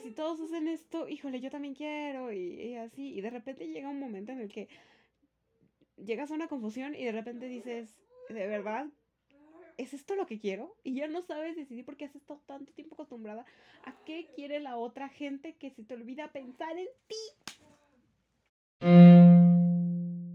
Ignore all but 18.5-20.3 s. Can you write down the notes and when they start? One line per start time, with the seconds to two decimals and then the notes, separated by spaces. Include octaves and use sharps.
18.82 F3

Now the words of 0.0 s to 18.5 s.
si todos hacen esto, híjole, yo también quiero, y, y así, y de repente llega un momento en el que llegas a una confusión y de repente dices, ¿de verdad ¿es esto lo que quiero? Y ya no sabes decidir porque has estado tanto tiempo acostumbrada a qué quiere la otra gente que se te olvida pensar en ti.